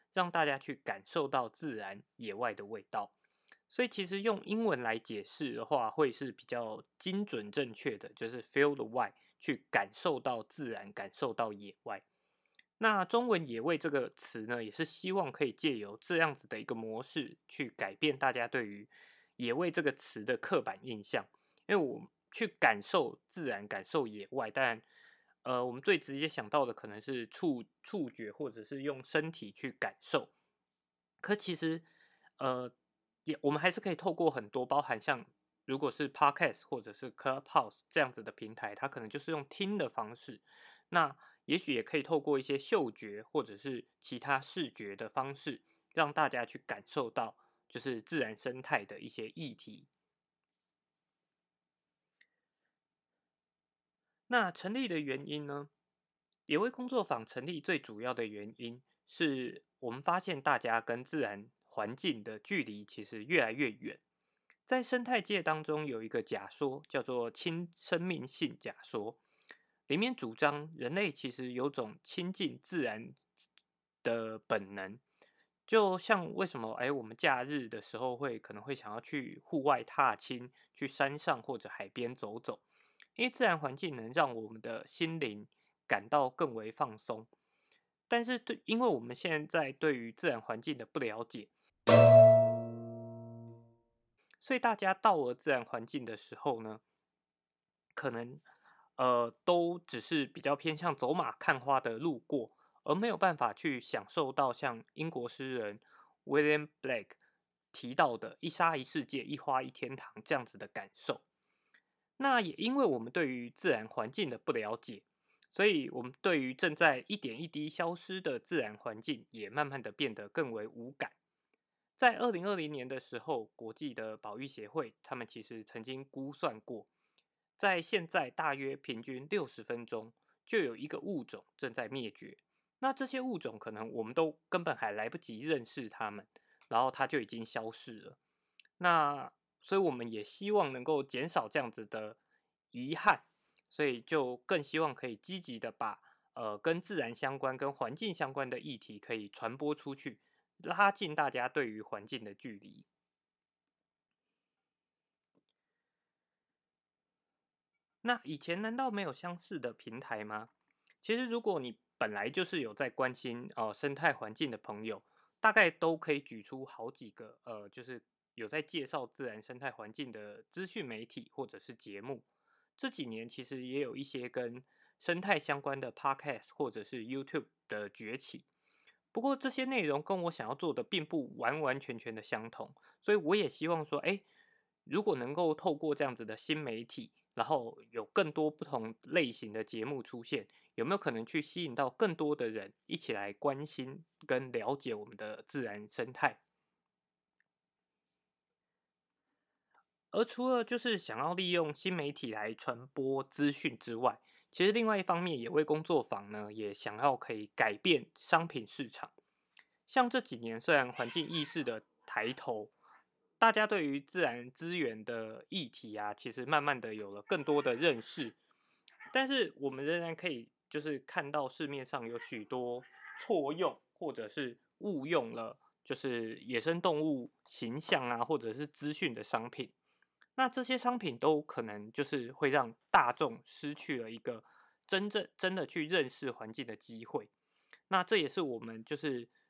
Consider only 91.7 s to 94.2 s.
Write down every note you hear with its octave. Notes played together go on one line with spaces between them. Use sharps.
A#2 C#5 E5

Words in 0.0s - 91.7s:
让大家去感受到自然野外的味道。所以，其实用英文来解释的话，会是比较精准正确的，就是 feel the w i 去感受到自然，感受到野外。那中文“野味”这个词呢，也是希望可以借由这样子的一个模式，去改变大家对于“野味”这个词的刻板印象。因为我去感受自然，感受野外，当然。呃，我们最直接想到的可能是触触觉，或者是用身体去感受。可其实，呃，也我们还是可以透过很多包含像 如果是 Podcast 或者是 Clubhouse 这样子的平台，它可能就是用听的方式。那也许也可以透过一些嗅觉或者是其他视觉的方式，让大家去感受到就是自然生态的一些议题。那成立的原因呢？野味工作坊成立最主要的原因是我们发现大家跟自然环境的距离其实越来越远。在生态界当中有一个假说叫做亲生命性假说，里面主张人类其实有种亲近自然的本能，就像为什么哎我们假日的时候会可能会想要去户外踏青，去山上或者海边走走。因为自然环境能让我们的心灵感到更为放松，但是对，因为我们现在对于自然环境的不了解，